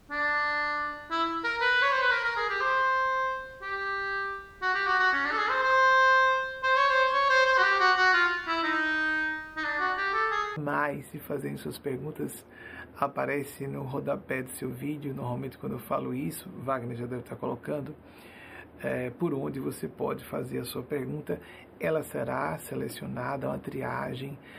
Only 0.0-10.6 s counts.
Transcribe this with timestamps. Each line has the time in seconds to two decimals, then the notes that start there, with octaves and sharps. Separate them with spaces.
0.11 D4
1.11 E4
1.44 A#4
1.61 B4
1.82 C#5
1.91 C5
2.01 B4
2.11 A#4
2.24 A#4
2.36 G#4
2.49 G4
2.61 C5
3.62 G4
4.62 F#4
4.74 G4
4.87 F#4
4.99 F#4
5.13 C#4
5.25 D4
5.32 A4
5.38 G#4
5.50 C5
5.63 C5
6.63 C5
6.76 C#5
6.89 C5
7.13 C#5
7.30 C5
7.46 C5
7.58 F#4
7.63 G4
7.80 F#4
7.97 F#4
8.14 F4
8.47 E4
8.64 D#4
9.57 D#4
9.64 D4
9.80 F#4
9.98 G4
10.14 A4
10.31 G#4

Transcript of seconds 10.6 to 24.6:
mais de fazerem suas perguntas. Aparece no rodapé do seu vídeo. Normalmente, quando eu falo isso, Wagner já deve estar colocando é, por onde você pode fazer a sua pergunta. Ela será selecionada, uma triagem